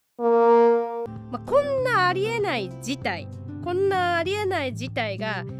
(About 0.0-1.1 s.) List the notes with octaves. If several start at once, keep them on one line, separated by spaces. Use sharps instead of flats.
A#3